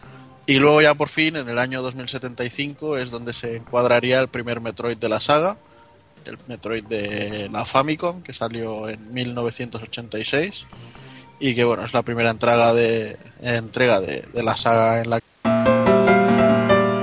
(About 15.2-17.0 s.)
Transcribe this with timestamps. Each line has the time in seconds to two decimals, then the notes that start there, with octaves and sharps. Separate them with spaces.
15.45 A#2 E5
15.66 A#2 C5
15.86 G3 E5
16.07 G3 F5
16.28 A#2
16.38 E5
16.49 A#2
16.69 G3 D5